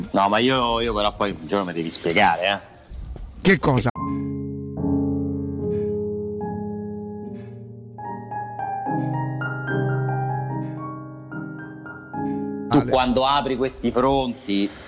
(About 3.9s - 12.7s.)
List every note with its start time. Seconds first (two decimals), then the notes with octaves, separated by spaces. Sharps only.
3.95 F2 C#3 G#3 C#4 C6
4.77 F2 C#3 G#3 C#4
5.59 G#2 F3 G#3
6.41 G#2 F3 G#3 G#5
7.22 A#2 G3 A#3
7.98 G#5
8.04 A#2 G3 A#3 A#5
8.31 G#5
8.59 G5
8.86 C3 D#3 G3 C4 G#5
9.13 A#5
9.41 F6
9.67 C3 D#3 G3 C4 G6
9.89 F6
10.09 G5
10.29 G#5
10.49 D#3 G3 C4 D#4 A#5
10.77 C#6
11.32 D#3 G3 C4 D#4 F6
11.59 G6
11.86 F6
12.13 G2 D#3 G#3 C#4 F4 G#5